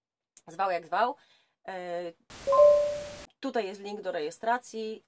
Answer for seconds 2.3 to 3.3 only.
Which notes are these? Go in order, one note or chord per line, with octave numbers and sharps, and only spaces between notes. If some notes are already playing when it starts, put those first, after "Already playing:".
C#5
C6
D5